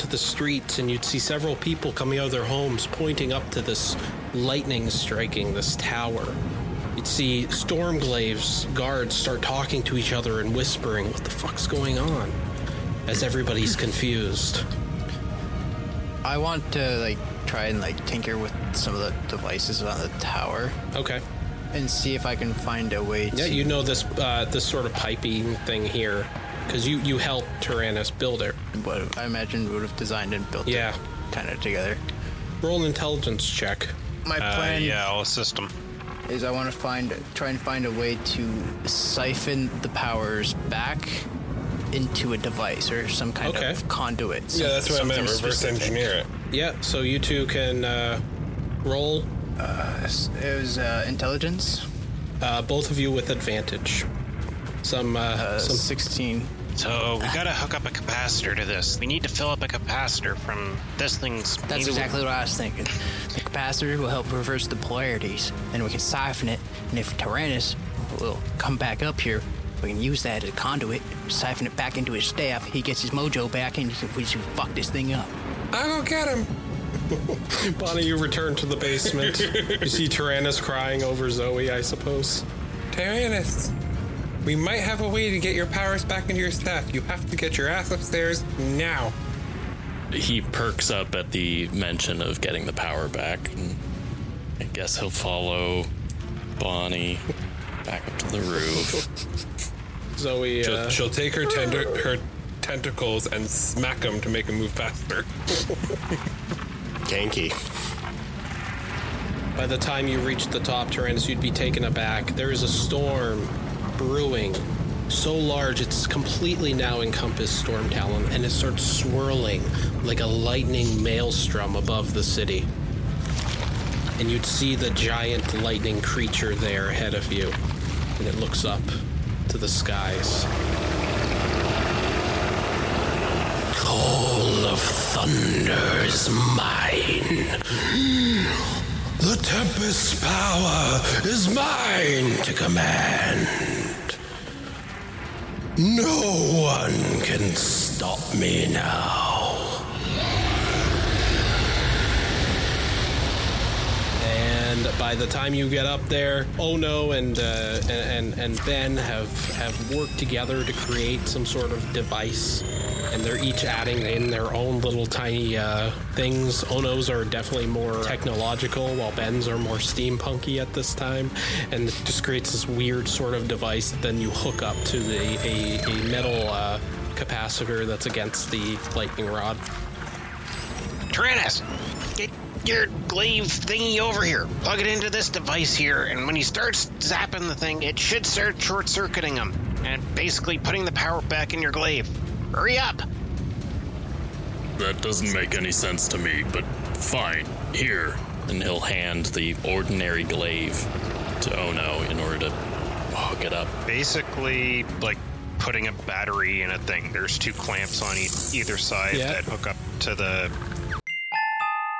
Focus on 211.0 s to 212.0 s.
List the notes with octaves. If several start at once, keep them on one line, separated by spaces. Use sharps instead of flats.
C7 F7
G#5 A5 A6
G#5 D#6 E7